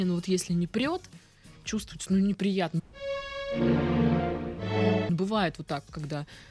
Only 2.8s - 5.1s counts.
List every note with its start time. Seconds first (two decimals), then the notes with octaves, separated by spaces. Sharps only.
2.92 C#5
3.49 E2 D3 F3 A#3
4.56 G#2 F#3 A4 E5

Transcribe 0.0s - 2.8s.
но вот если не прет, чувствуется, ну, неприятно.